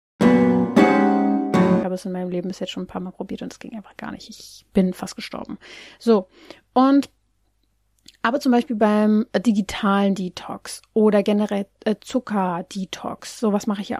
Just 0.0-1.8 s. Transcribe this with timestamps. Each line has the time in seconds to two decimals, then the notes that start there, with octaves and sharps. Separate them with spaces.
0.21 F#2 A#2 B3
0.76 G#3 C#4 D#4 G4 C5 F#5
1.54 F2 A2 F#3